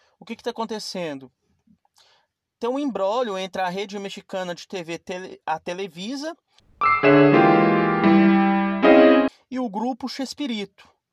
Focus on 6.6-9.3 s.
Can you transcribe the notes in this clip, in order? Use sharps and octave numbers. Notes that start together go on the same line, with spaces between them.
D6 E6 C7
D3 G#4 C#5 E5 E7
E3 G#3 A#3 F4 G4
G3 E4
C4 C#4 E4 G#4 D#5 F5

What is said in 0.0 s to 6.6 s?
o que está acontecendo? Tem um embrólio entre a rede mexicana de TV, a Televisa,